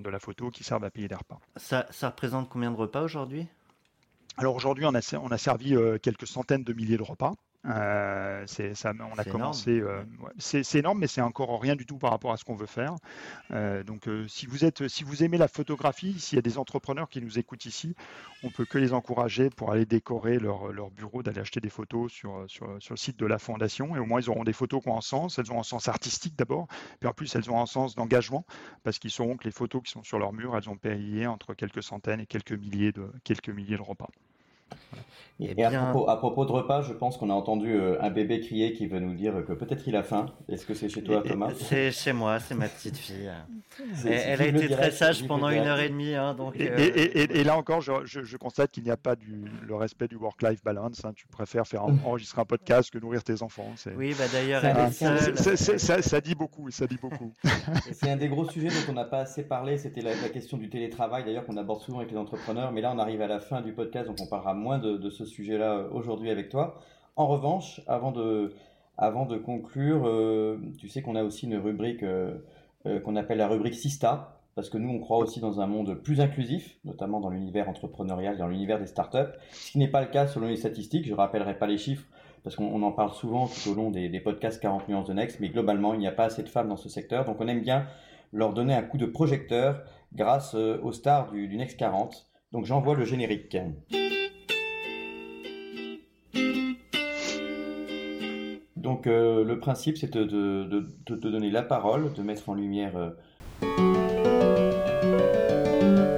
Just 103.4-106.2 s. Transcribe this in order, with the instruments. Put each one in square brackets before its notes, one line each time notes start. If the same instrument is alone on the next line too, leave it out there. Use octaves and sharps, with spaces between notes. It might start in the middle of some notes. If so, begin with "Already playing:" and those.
[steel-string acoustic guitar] C#4 [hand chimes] A4
[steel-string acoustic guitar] F#3
A3
F#3
[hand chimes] A4
[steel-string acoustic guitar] B3 [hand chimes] B4
[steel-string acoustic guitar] F#3 [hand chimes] D5
[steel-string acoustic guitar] F#3 [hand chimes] D5
[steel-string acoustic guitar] F#3 [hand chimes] D5
[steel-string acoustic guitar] C#3 [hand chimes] D5
[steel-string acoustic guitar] F#3
[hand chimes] B4
[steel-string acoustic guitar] C#3 [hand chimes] C#5
[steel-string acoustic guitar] A3
D3
D4
[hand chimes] C#5
[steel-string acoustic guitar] G3 [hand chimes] D5
[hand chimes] D5
[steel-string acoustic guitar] D3 [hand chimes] C#5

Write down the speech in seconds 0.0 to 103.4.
de la photo qui serve à payer des repas. Ça, ça représente combien de repas aujourd'hui? Alors aujourd'hui, on a, on a servi euh, quelques centaines de milliers de repas. Euh, c'est ça, on a commencé. Euh, c'est énorme, mais c'est encore rien du tout par rapport à ce qu'on veut faire. Euh, donc, si vous êtes, si vous aimez la photographie, s'il y a des entrepreneurs qui nous écoutent ici, on peut que les encourager pour aller décorer leur, leur bureau, d'aller acheter des photos sur, sur, sur, le site de la fondation. Et au moins, ils auront des photos qui ont un sens. Elles ont un sens artistique d'abord, puis en plus, elles ont un sens d'engagement parce qu'ils sauront que les photos qui sont sur leur mur, elles ont payé entre quelques centaines et quelques milliers de quelques milliers de repas. Et, à, propos, à, propos, de repas, je pense qu'on a entendu euh, un bébé crier qui veut nous dire que peut-être il a faim. Est-ce que c'est chez toi, Thomas? C'est chez moi, c'est ma petite fille. elle, a été très sage pendant une heure et demie. Hein, donc, et, euh, et, là encore, je, je, je constate qu'il n'y a pas du, le respect du work-life balance. Hein. Tu préfères faire enregistrer un podcast que nourrir tes enfants. Oui, bah d'ailleurs, elle est seule. Ça, ça, dit beaucoup, ça dit beaucoup. c'est un des gros sujets dont on n'a pas assez parlé. C'était la, la, question du télétravail, d'ailleurs, qu'on aborde souvent avec les entrepreneurs. Mais là, on arrive à la fin du podcast, donc on parlera moins de, ce sujet-là euh, aujourd'hui avec toi. En revanche, avant de, avant de conclure, euh, tu sais qu'on a aussi une rubrique euh, qu'on appelle la rubrique Sista, parce que nous, on croit aussi dans un monde plus inclusif, notamment dans l'univers entrepreneurial, dans l'univers des startups, ce qui n'est pas le cas selon les statistiques. Je rappellerai pas les chiffres, parce qu'on en parle souvent tout au long des, des podcasts 40 nuances de Next, mais globalement, il n'y a pas assez de femmes dans ce secteur, donc on aime bien leur donner un coup de projecteur grâce aux stars du, du Next 40. Donc j'envoie le générique. Donc euh, le principe, c'est de, te donner la parole, de mettre en lumière euh,